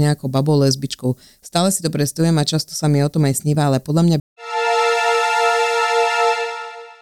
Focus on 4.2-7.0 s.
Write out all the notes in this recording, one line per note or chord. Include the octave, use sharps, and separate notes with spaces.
A#4 F5 A5 E6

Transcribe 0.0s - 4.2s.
nejakou babou lesbičkou. Stále si to predstavujem a často sa mi o tom aj sníva, ale podľa mňa